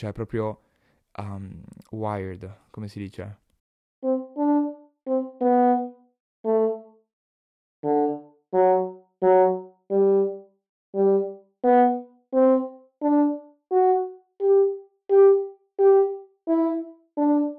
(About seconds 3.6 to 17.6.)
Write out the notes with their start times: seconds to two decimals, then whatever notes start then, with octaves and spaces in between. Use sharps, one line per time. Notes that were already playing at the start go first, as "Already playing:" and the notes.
4.03 C4
4.38 D4
5.07 C4
5.41 B3
6.45 A3
7.84 D3
8.54 F#3
9.22 F#3
9.91 G3
10.95 G3
11.64 B3
12.34 C4
13.02 D4
13.72 F#4
14.41 G4
15.10 G4
15.79 G4
16.48 E4
17.18 D4